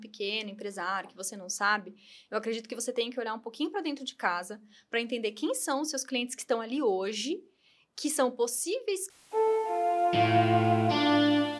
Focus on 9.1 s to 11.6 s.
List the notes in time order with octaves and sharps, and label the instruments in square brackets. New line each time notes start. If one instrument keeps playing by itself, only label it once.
[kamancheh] A4
F4
[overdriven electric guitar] A2
D4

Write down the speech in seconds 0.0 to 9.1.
pequeno empresário que você não sabe, eu acredito que você tem que olhar um pouquinho para dentro de casa para entender quem são os seus clientes que estão ali hoje, que são possíveis